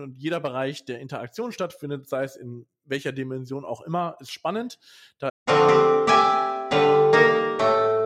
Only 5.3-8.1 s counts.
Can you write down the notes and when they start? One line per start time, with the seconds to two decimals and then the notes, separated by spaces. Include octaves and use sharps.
5.47 D3 F3 C4 D4 F4 F#4
5.68 C4 G4
6.07 G4 D5 E5 G5 G#5
6.71 D3 G3 F4 B4
7.13 A#3 D#4 A#4
7.59 A2 A3 G5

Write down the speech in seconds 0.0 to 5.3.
und jeder Bereich, der Interaktion stattfindet, sei es in welcher Dimension auch immer, ist spannend. Da